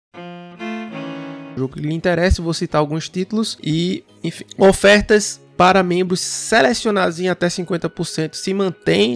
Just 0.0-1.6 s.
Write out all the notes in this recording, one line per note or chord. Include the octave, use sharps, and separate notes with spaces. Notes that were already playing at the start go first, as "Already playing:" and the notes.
F3
A3 F4
D#3 E3 C#4